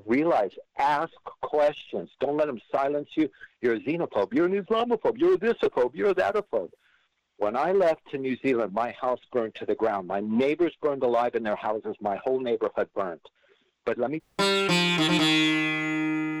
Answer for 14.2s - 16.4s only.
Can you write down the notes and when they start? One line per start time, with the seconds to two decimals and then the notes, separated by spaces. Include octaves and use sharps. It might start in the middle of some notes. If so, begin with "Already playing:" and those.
14.39 G3
14.69 F3
14.98 D#3
15.09 F3
15.19 D#3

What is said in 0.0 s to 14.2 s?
realize, ask questions. Don't let them silence you. You're a xenophobe. You're an Islamophobe. You're a thisophobe. You're a thatophobe. When I left to New Zealand, my house burned to the ground. My neighbors burned alive in their houses. My whole neighborhood burned. But let me